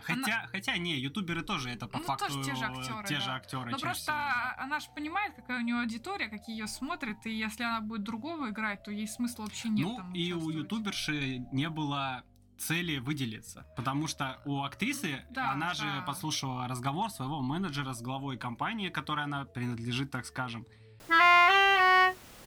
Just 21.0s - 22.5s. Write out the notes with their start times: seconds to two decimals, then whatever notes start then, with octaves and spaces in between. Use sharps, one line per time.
21.11 E4
21.19 F4
21.49 G4
21.78 F#4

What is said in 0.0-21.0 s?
Хотя, хотя, не, ютуберы тоже это по Ну, факту тоже те же актеры, те да. же актеры. Ну чаще просто всего, да. она же понимает, какая у нее аудитория, какие ее смотрят, и если она будет другого играть, то ей смысла вообще нет. Ну, там и у ютуберши не было цели выделиться. Потому что у актрисы, Да, она же да. послушала разговор своего менеджера с главой компании, которой она принадлежит, так скажем.